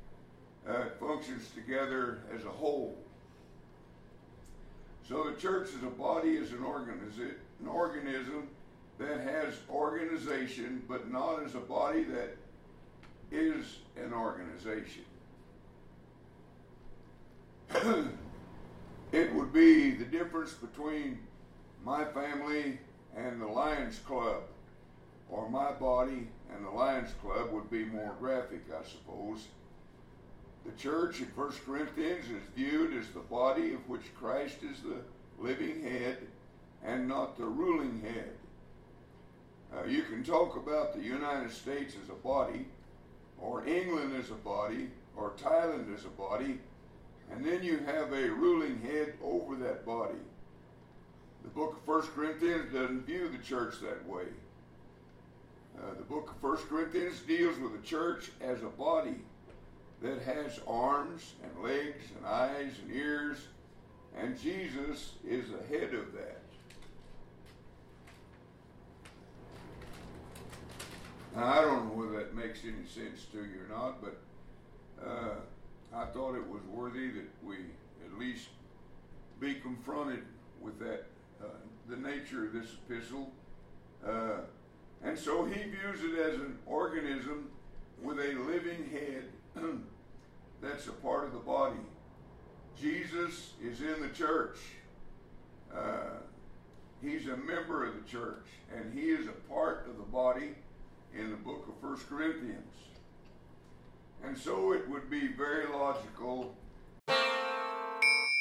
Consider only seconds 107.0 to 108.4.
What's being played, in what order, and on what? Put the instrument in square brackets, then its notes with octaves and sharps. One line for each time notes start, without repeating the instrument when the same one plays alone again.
[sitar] A3 A#3 C4
[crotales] C#7 D7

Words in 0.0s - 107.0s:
Uh, functions together as a whole. So the church as a body is an, organiz- an organism that has organization, but not as a body that is an organization. it would be the difference between my family and the Lions Club, or my body and the Lions Club would be more graphic, I suppose. The church in 1 Corinthians is viewed as the body of which Christ is the living head and not the ruling head. Uh, you can talk about the United States as a body, or England as a body, or Thailand as a body, and then you have a ruling head over that body. The book of 1 Corinthians doesn't view the church that way. Uh, the book of 1 Corinthians deals with the church as a body that has arms and legs and eyes and ears, and Jesus is the head of that. Now, I don't know whether that makes any sense to you or not, but uh, I thought it was worthy that we at least be confronted with that, uh, the nature of this epistle. Uh, and so he views it as an organism with a living head that's a part of the body. Jesus is in the church. Uh, he's a member of the church, and he is a part of the body in the book of First Corinthians. And so it would be very logical